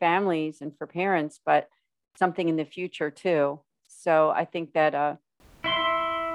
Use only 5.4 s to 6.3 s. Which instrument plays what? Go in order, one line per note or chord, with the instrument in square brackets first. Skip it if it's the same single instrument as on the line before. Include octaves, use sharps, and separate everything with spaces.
[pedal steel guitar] E4 E5 C6